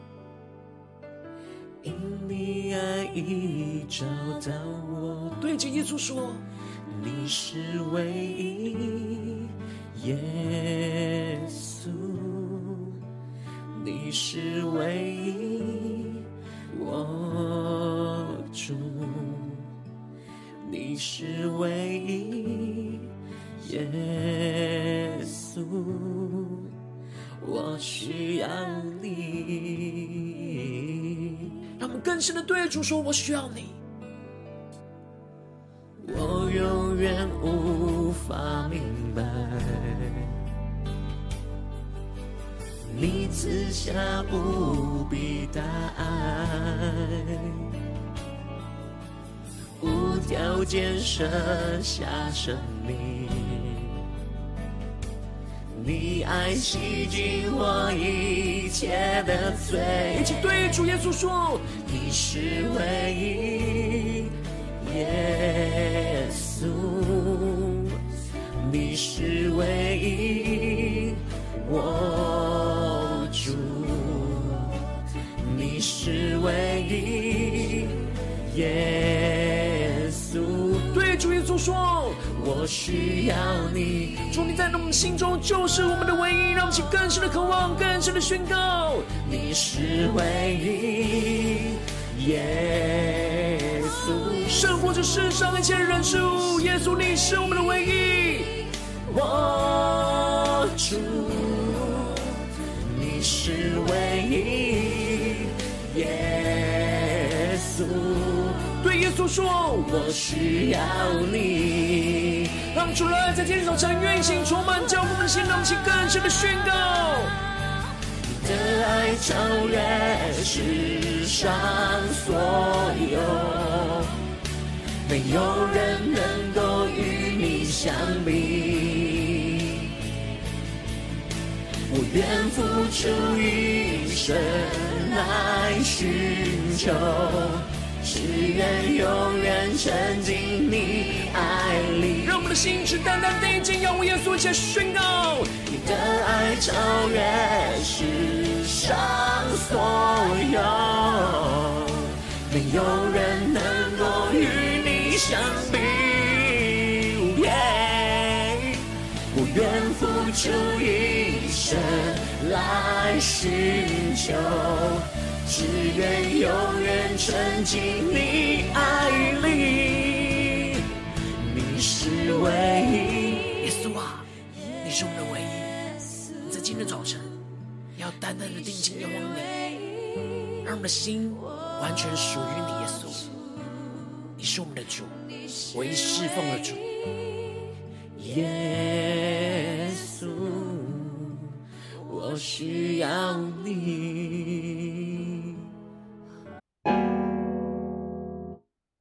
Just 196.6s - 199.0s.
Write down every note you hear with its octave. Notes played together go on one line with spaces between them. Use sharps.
E2 G3 A#3 B3 F#4 G#5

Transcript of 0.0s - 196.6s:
因你爱已找到我，对着耶稣说，你是唯一，耶稣，你是唯一，我主，你是唯一，耶稣，我需要你。更深的对主说：“我需要你。”我永远无法明白，你赐下无比大爱，无条件舍下生命。你爱洗净我一切的罪，一起对主耶稣说：你是唯一，耶稣，你是唯一，我主，你是唯一，耶稣。主耶稣说。我需要你，主你在我们心中就是我们的唯一，让我们去更深的渴望，更深的宣告，你是唯一，耶稣，胜过这世上一切人事物，耶稣你是我们的唯一，我主，你是唯一，耶稣。对耶稣说：“我需要你。”让主来在天早晨运行，充满浇灌我们的心，让我们更深的宣告：你的爱超越世上所有，没有人能够与你。相比。我愿付出一生来寻求，只愿永远沉浸你爱里。让我们的心是单单的敬仰耶稣，一起宣告：你的爱超越世上所有，没有人能够与你相比。我愿付出一生来寻求，只愿永远沉浸你爱里。你是唯一，耶稣啊，你是我们的唯一。在今天早晨，要单单的定睛仰望你，让我们的心完全属于你，耶稣。你是我们的主，唯一侍奉的主。耶稣，我需要你。